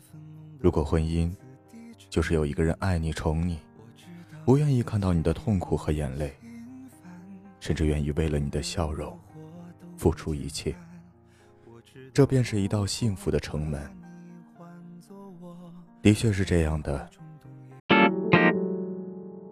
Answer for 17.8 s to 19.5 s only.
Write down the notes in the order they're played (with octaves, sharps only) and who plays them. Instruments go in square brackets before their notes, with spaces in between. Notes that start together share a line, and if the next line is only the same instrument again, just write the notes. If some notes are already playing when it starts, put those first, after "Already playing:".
[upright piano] E3 [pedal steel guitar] G3 A#3 C#4 F4 A4
[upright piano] F#3
G3
A3
[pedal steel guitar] F3 A#3 D#4 G4 [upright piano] G#3
[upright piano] G3
F#3